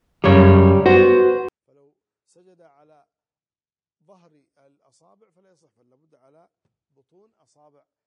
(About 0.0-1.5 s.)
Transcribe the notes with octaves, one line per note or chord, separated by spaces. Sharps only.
F#2 C#3 G3 C#5
B3 F#4 C5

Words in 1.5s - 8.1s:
فلو سجد على ظهر الأصابع فلا يصح فلا بد على بطون أصابع